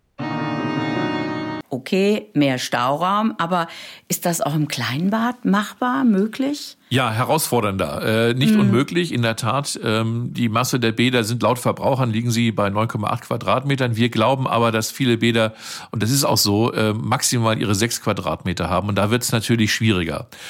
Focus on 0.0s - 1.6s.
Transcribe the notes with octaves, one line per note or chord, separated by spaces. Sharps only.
A#2 D3 D#4
D#3
A#2 D3
A2 C3
A#2 D3
D3 F#3